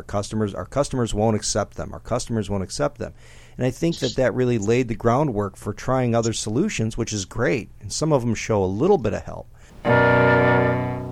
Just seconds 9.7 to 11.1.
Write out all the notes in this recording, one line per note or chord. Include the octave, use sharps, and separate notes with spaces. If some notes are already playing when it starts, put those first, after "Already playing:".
F#2 B2 A#4 D5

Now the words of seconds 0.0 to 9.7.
customers. Our customers won't accept them. Our customers won't accept them. And I think that that really laid the groundwork for trying other solutions, which is great. And some of them show a little bit of help.